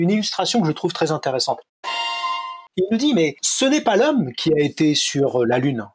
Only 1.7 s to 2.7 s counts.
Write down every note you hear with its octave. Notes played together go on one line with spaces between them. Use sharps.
F5 A#5 C6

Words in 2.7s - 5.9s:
Il nous dit, mais ce n'est pas l'homme qui a été sur la Lune.